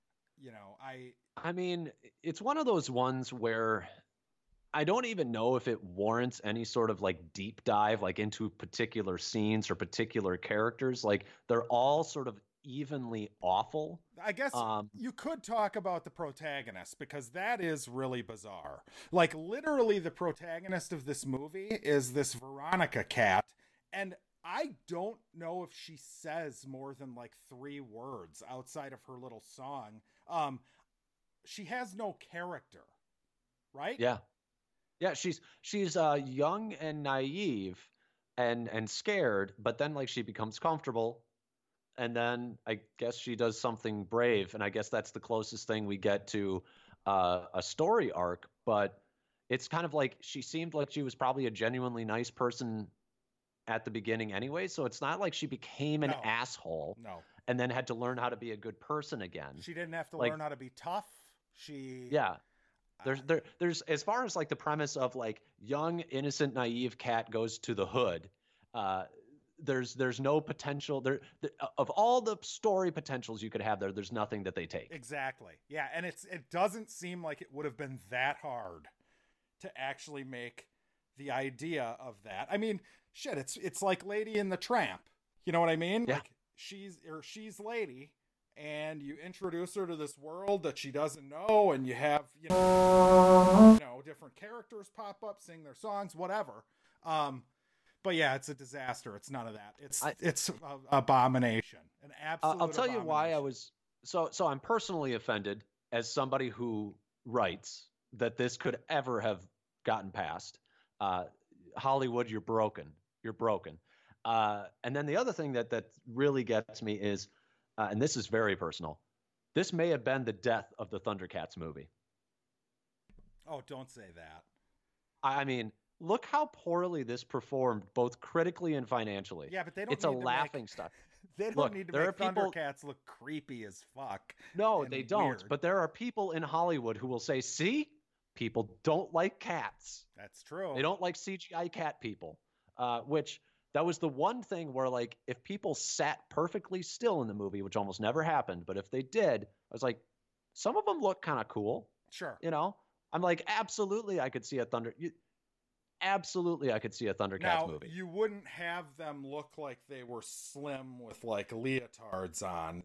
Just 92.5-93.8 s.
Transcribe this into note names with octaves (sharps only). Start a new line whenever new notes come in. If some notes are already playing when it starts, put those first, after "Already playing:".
Already playing: F#3
F#3
A3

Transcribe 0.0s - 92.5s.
you know, I I mean, it's one of those ones where I don't even know if it warrants any sort of like deep dive like into particular scenes or particular characters. Like they're all sort of evenly awful. I guess Um, you could talk about the protagonist because that is really bizarre. Like literally the protagonist of this movie is this Veronica cat and I don't know if she says more than like 3 words outside of her little song. Um she has no character. Right? Yeah. Yeah, she's she's uh young and naive and and scared, but then like she becomes comfortable and then I guess she does something brave and I guess that's the closest thing we get to uh a story arc, but it's kind of like she seemed like she was probably a genuinely nice person at the beginning anyway, so it's not like she became an No. asshole No. and then had to learn how to be a good person again. She didn't have to Like- learn how to be tough. She Yeah. There's there there's as far as like the premise of like young innocent naive cat goes to the hood. Uh, there's there's no potential there th- of all the story potentials you could have there. There's nothing that they take. Exactly. Yeah, and it's it doesn't seem like it would have been that hard to actually make the idea of that. I mean, shit, it's it's like Lady in the Tramp. You know what I mean? Yeah. Like she's or she's Lady and you introduce her to this world that she doesn't know and you have, you